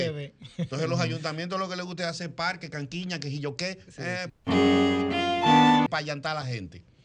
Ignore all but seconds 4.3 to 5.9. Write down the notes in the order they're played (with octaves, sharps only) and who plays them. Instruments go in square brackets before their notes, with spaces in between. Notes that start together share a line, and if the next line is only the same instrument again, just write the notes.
[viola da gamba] F#2 G3 G#4
F4
[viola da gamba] D#3 B3 D4 [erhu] A5